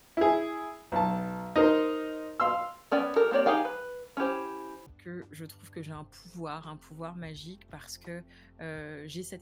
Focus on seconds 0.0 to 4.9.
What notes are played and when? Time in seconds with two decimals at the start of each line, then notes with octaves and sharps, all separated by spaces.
0.17 E4 G#4
0.92 B1 A5
1.56 D#4 A#4 C5
2.40 F5 C6 E6
2.92 B3 C#4 D5 G5
3.16 G4 A4 A#4
3.31 A#3 C4 G4 C#5 D5
3.46 D#4 G4 G#4 F5 G5
3.65 B4
4.17 C#4 E4 G4 C5